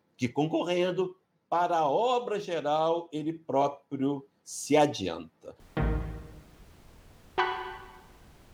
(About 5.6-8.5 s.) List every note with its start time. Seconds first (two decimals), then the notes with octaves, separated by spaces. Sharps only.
5.77 A1 D#2 D#3
7.38 F#4 G5 A5 B5 C#6 F#6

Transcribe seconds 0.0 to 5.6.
que concorrendo para a obra geral ele próprio se adianta.